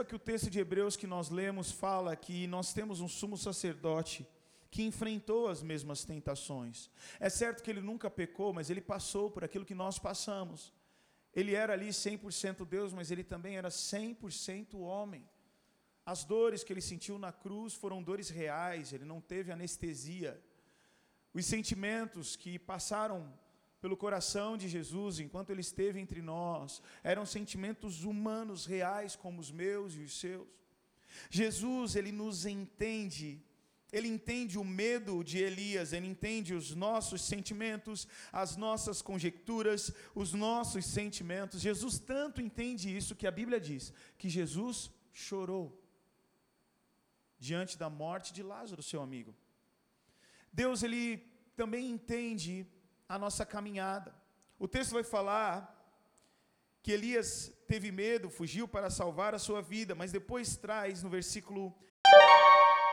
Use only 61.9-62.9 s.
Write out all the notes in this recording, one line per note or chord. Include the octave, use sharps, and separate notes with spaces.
G5
D5
A#5
C#6